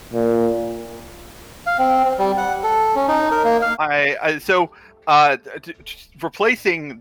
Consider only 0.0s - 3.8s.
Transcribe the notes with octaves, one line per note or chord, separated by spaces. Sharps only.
A#2
F5
C4
C4
G3
F#5
A4
C#4
D#4
A#4
A#3
F5